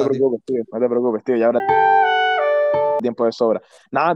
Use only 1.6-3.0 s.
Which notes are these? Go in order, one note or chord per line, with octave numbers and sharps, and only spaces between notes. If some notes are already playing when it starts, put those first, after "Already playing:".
Already playing: G4
A4 G5
F#5
D5
A4